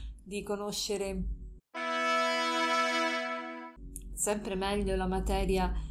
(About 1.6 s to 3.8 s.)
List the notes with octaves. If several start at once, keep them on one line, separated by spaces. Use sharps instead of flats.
B3 E4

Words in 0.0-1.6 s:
di conoscere